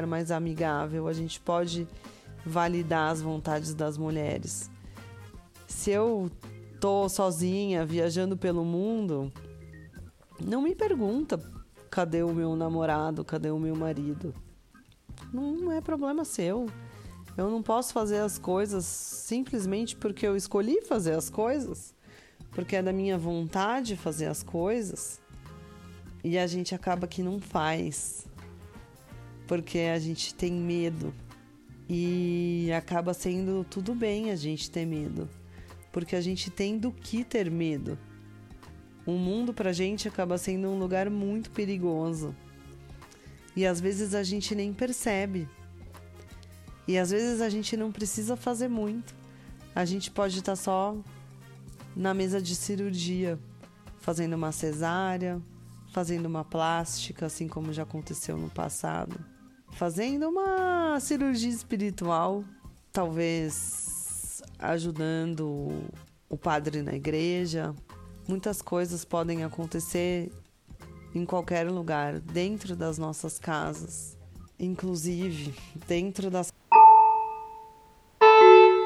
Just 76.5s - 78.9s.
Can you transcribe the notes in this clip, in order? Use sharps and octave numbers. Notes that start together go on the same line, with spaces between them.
A4 A5 A#5
A4 B5
F#4